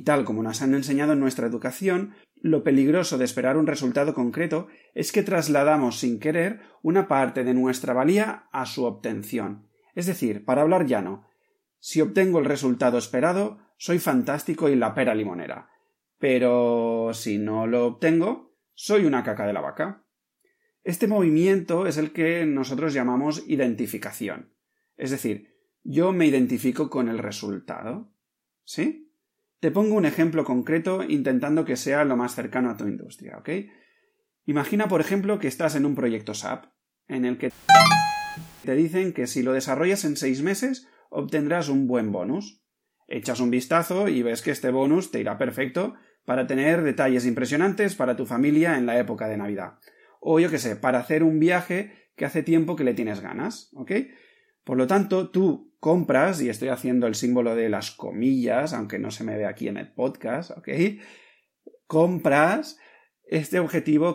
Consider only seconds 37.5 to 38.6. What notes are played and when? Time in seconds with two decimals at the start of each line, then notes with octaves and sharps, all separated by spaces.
37.69 G5
37.75 E5
37.80 C6
37.86 D6
37.91 G#5